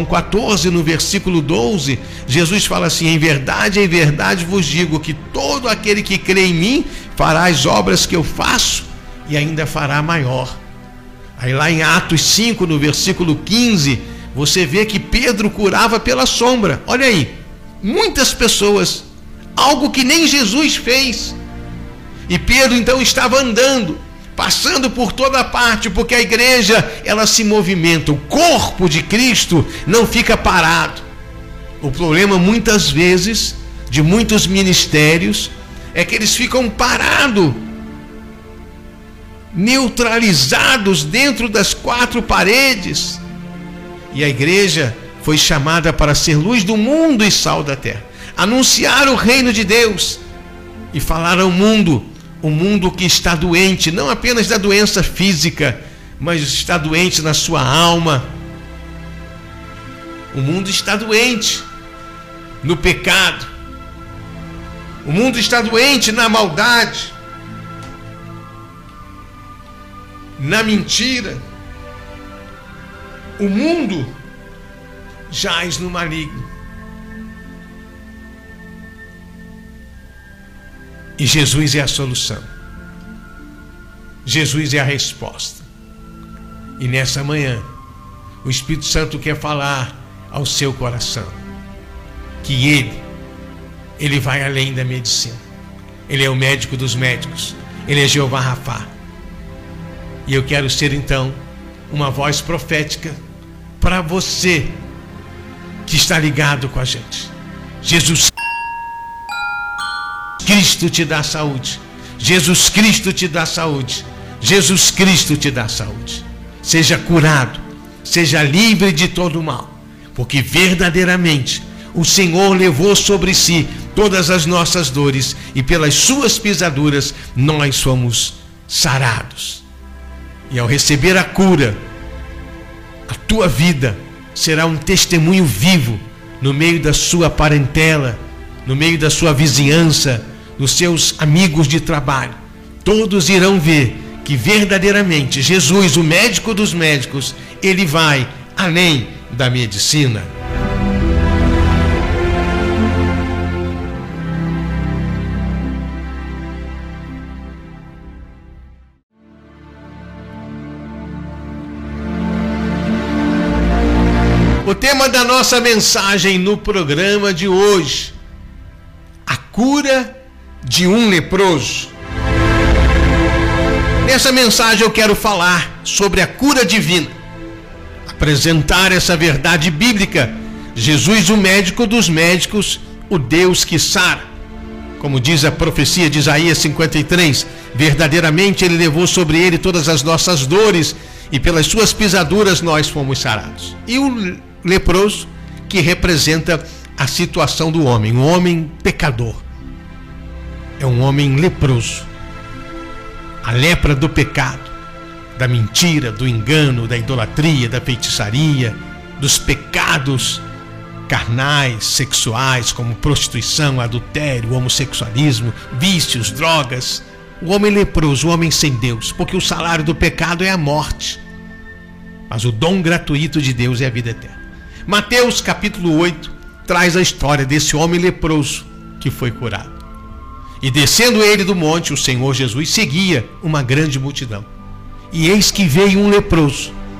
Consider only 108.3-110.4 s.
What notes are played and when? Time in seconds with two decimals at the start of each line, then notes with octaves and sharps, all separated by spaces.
108.37 A#5 G#6
109.29 G#5 F6
109.79 D6 F#6 G7